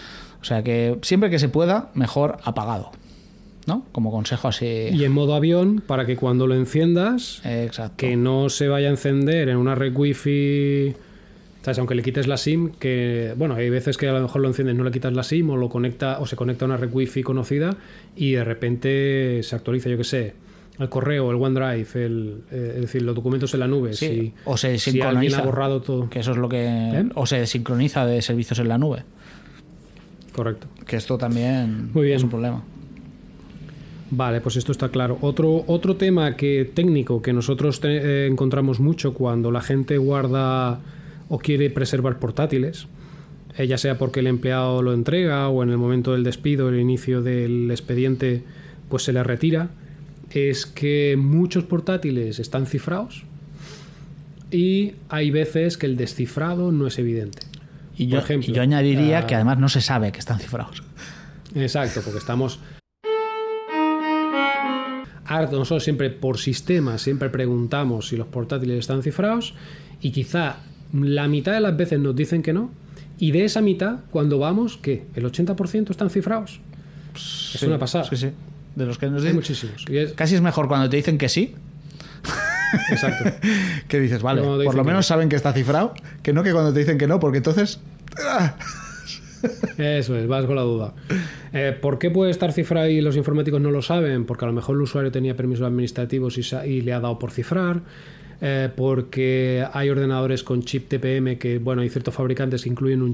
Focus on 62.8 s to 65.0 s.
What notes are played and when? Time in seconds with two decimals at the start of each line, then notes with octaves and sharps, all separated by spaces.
63.04 A4
63.68 D#4
64.01 D#4
64.33 C#4
64.65 C4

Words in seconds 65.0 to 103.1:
hartos, nosotros siempre por sistema, siempre preguntamos si los portátiles están cifrados y quizá la mitad de las veces nos dicen que no y de esa mitad, cuando vamos, ¿qué? ¿El 80% están cifrados? es Sí, una pasada. Sí, sí. De los que nos Hay dicen. muchísimos. Y es- Casi es mejor cuando te dicen que sí, exacto. que dices, vale, te por lo que menos no. saben que está cifrado, que no que cuando te dicen que no, porque entonces. Eso es, vas con la duda. Eh, ¿Por qué puede estar cifrado y los informáticos no lo saben? Porque a lo mejor el usuario tenía permisos administrativos y, le ha dado por cifrar. eh, porque hay ordenadores con chip TPM que, bueno, hay ciertos fabricantes que incluyen un